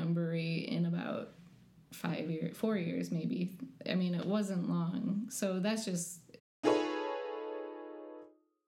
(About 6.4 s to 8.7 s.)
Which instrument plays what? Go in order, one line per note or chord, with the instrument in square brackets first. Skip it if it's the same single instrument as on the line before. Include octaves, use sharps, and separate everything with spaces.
[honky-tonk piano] D#4 F4 G#4 A4 B4 C#5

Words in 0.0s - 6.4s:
own brewery in about five years, four years maybe. I mean, it wasn't long, so that's just